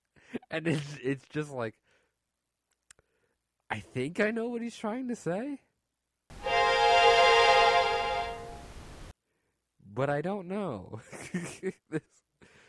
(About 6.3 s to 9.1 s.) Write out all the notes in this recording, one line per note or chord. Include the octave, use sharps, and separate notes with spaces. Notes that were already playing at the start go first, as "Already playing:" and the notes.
G#4 A#4 C5 F5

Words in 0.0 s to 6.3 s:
and it's it's just like, I think I know what he's trying to say,